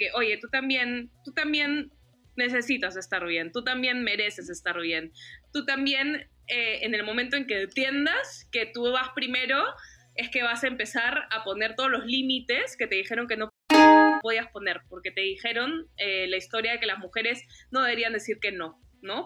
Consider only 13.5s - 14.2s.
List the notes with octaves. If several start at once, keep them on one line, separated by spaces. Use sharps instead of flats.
D#4 G#4